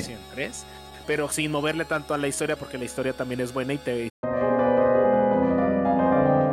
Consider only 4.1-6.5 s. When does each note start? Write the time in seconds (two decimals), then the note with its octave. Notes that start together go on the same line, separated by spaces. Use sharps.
4.23 B2 C5 D#5
4.33 D5
4.41 G#4 C5
4.50 B3
4.59 B4 D5
4.77 B2 C5 D#5
4.95 G#4
5.04 G#3
5.13 B4
5.31 F2 B4
5.42 D5
5.50 D#5
5.58 G3 D5 F5
5.85 F2 F5 G#5
5.99 C5 D#5
6.12 D3 D5 F5
6.26 D#5 G5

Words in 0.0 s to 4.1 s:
Resident 3, pero sin moverle tanto a la historia, porque la historia también es buena y te,